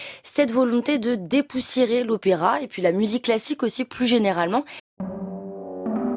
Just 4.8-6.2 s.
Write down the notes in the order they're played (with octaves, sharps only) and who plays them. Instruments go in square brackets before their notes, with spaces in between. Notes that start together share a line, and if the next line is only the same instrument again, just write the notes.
[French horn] G2 [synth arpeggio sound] F#3
[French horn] G2
F#2
[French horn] G2 [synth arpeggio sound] A3
[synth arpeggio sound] B3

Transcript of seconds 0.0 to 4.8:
cette volonté de dépoussiérer l'opéra et puis la musique classique aussi plus généralement,